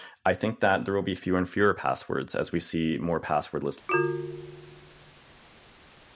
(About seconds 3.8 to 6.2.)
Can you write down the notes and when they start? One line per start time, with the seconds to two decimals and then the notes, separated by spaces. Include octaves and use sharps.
3.89 D3 F4 F#4